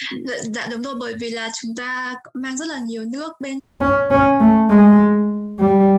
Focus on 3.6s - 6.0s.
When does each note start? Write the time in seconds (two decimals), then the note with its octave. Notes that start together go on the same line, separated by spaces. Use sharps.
3.81 C#4
4.10 C#4
4.40 A3
4.70 G#3
5.59 G3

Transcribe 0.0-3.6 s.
Dạ, dạ đúng rồi bởi vì là chúng ta mang rất là nhiều nước bên